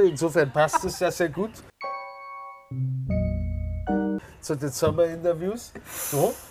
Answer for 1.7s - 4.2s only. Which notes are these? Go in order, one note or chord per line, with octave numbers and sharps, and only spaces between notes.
C#5 G5 B5 C#6 C#7
C3
G#1 E2 A#2 F#3 D#5 C#7
G3 D#4 A#4 D5 F#5 F#6